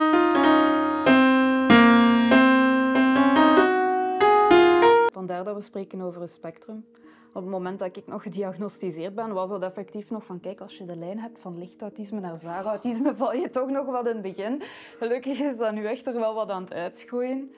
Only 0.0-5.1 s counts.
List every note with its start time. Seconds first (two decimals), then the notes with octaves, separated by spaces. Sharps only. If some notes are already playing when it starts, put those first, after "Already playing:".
Already playing: D#4
0.13 F4
0.35 C#4
0.43 D#4
1.06 C4
1.70 A#3
2.31 C4
2.95 C4
3.16 C#4
3.36 D#4
3.57 F#4
4.20 G#4
4.51 F4
4.82 A#4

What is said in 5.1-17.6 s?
Vandaar dat we spreken over een spectrum. Op het moment dat ik nog gediagnosticeerd ben, was het effectief nog van... Kijk, als je de lijn hebt van licht autisme naar zwaar autisme, val je toch nog wat in het begin. Gelukkig is dat nu echt er wel wat aan het uitgooien.